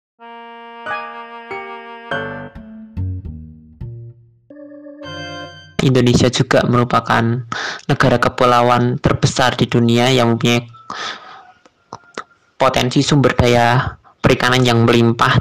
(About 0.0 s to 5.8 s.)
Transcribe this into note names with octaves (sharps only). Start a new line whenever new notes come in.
A#3
D#5 G#5 D6 F#6
G4 C#7
G1 D4 A4 C#5 F5 F#6 G6
A3
F#2
D#2
A#2
D4 C#5 D5
F#2 D3 D#3 F4 C5 G6